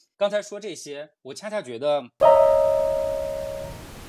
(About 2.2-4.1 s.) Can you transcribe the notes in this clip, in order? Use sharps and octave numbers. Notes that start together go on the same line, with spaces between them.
C#5 D#5 E5 A#5